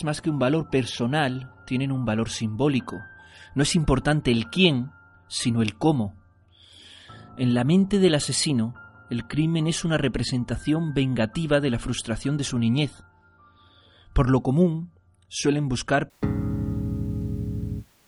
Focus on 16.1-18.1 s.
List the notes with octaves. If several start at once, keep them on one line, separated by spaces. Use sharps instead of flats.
A#1 E2 G#2 C#3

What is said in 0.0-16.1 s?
más que un valor personal, tienen un valor simbólico. No es importante el quién, sino el cómo. En la mente del asesino, el crimen es una representación vengativa de la frustración de su niñez. Por lo común, suelen buscar